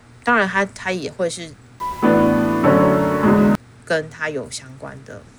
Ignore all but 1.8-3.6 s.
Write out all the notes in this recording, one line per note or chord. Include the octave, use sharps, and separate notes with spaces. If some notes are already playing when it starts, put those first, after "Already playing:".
Already playing: B5
A2 E3 B3 D4
F#2 D3 A3 C#4
E2 D3 G#3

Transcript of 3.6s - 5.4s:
跟它有相关的